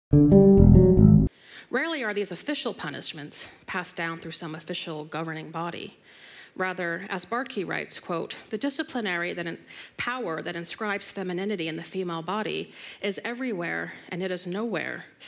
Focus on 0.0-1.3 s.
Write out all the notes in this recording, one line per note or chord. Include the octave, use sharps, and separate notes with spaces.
D3
G3
E1
F#3
G#1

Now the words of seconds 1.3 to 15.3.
Rarely are these official punishments passed down through some official governing body. Rather, as Bartky writes, quote, the disciplinary that power that inscribes femininity in the female body is everywhere and it is nowhere.